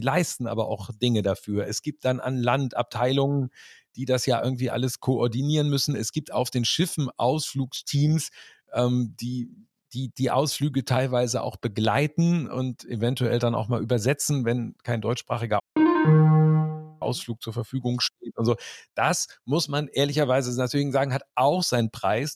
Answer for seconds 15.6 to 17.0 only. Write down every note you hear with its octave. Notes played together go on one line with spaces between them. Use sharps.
D#4
F4
D#4
D#3